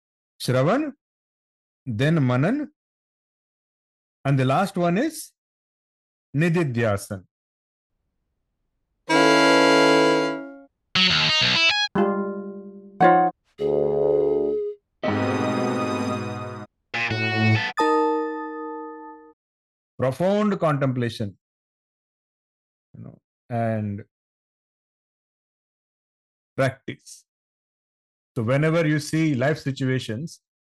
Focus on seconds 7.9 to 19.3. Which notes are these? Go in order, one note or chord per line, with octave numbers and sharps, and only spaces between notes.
D#3 C#4 E4 A4 B4 F5
F#3
D#2
D#4
B1
E4
G#5
G3 G#3 F4
F3 D#4 F4 C5 C#5 F#5
D2 G#4
G#2 B2 A3 C4 G4 D#5 D#6
A#2
A2 F#4
B3 A4
D#4 A#4 A5 D#6 A6